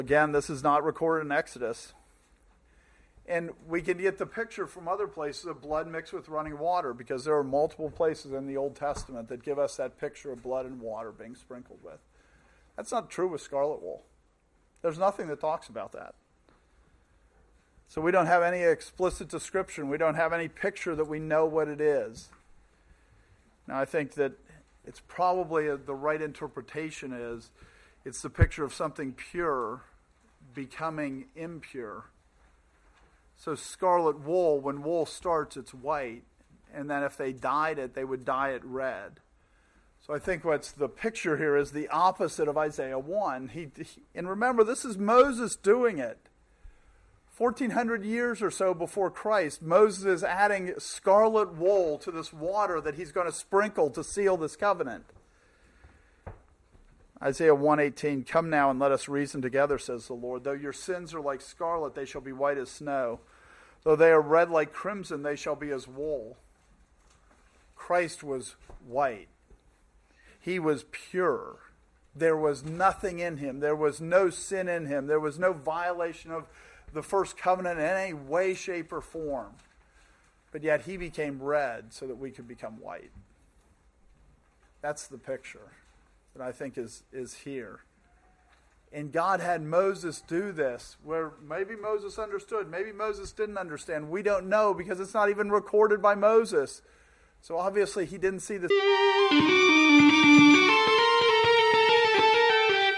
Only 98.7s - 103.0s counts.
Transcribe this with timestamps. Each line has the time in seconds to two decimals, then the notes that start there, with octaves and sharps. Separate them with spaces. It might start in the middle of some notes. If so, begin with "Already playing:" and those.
Already playing: G4
98.89 A#5
99.19 C6
99.31 D4
99.40 D#4
99.49 F#4 D6
99.69 D#4
99.89 D4
100.00 D4
100.09 D#4 D6
100.24 D4
100.39 D4
100.54 F#4
100.68 A4 C6
100.88 A4
100.98 A#4
101.22 A#4
101.29 A4 A#5
101.45 A#4
101.59 A4
101.74 A4
101.89 A#4 A5
102.05 A4
102.14 G4
102.19 A4
102.34 A#4
102.49 A4 G5
102.69 G4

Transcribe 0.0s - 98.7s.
Again, this is not recorded in Exodus. And we can get the picture from other places of blood mixed with running water because there are multiple places in the Old Testament that give us that picture of blood and water being sprinkled with. That's not true with scarlet wool. There's nothing that talks about that. So we don't have any explicit description. We don't have any picture that we know what it is. Now, I think that it's probably a, the right interpretation is it's the picture of something pure becoming impure. So scarlet wool, when wool starts, it's white, and then if they dyed it, they would dye it red. So I think what's the picture here is the opposite of Isaiah 1. He, and remember, this is Moses doing it. 1400 years or so before Christ, Moses is adding scarlet wool to this water that he's going to sprinkle to seal this covenant. Isaiah 118, Come now and let us reason together, says the Lord. Though your sins are like scarlet, they shall be white as snow. Though they are red like crimson, they shall be as wool. Christ was white. He was pure. There was nothing in him. There was no sin in him. There was no violation of the first covenant in any way, shape, or form. But yet he became red so that we could become white. That's the picture that I think is, is here. And God had Moses do this, where maybe Moses understood, maybe Moses didn't understand. We don't know because it's not even recorded by Moses. So obviously he didn't see the